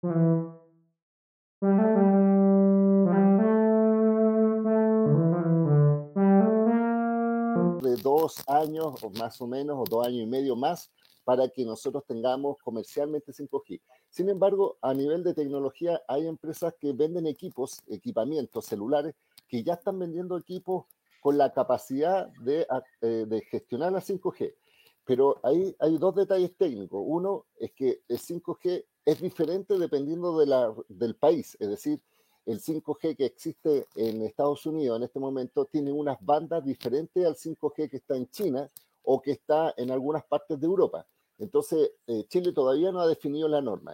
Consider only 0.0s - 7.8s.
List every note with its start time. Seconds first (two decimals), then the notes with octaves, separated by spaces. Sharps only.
0.03 F3
0.10 E3
1.62 G3
1.78 A3
1.95 G3
2.12 G3
3.05 F3
3.12 G3
3.38 A3
4.64 A3
5.06 D3
5.14 E3
5.32 F3
5.40 E3
5.65 D3
6.16 G3
6.40 A3
6.66 A#3
7.56 F3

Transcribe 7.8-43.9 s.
de dos años o más o menos, o dos años y medio más, para que nosotros tengamos comercialmente 5G. Sin embargo, a nivel de tecnología, hay empresas que venden equipos, equipamientos celulares, que ya están vendiendo equipos con la capacidad de, eh, de gestionar la 5G. Pero ahí hay dos detalles técnicos. Uno es que el 5G es diferente dependiendo de la, del país. Es decir, el 5G que existe en Estados Unidos en este momento tiene unas bandas diferentes al 5G que está en China o que está en algunas partes de Europa. Entonces, eh, Chile todavía no ha definido la norma.